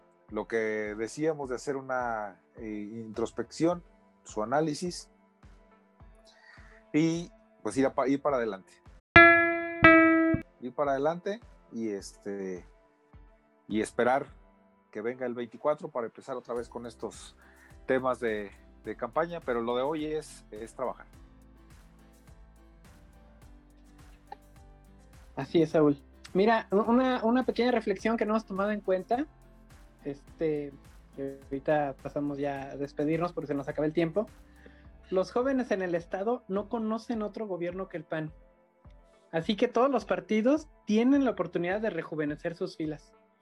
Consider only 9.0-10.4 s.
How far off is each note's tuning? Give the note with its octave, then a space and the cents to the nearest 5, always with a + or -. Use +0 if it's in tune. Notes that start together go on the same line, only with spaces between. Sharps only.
E4 +40
E4 -25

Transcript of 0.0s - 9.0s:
lo que decíamos de hacer una eh, introspección, su análisis, y pues ir, a, ir para adelante,